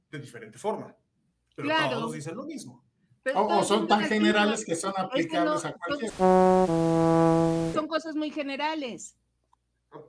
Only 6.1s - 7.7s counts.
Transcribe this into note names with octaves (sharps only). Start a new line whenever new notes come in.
F#3
E3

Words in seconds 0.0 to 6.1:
de diferente forma. Pero todos dicen lo mismo. o, son tan generales que son aplicables a cualquiera.